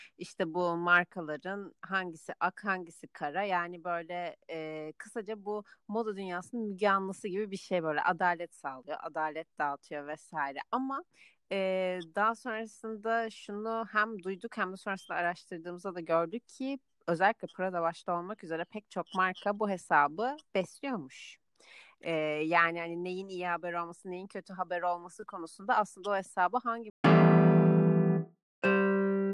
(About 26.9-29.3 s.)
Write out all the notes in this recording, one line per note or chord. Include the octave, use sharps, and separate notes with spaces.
E3 F3 G3 A3 B3 C#4
G3 C5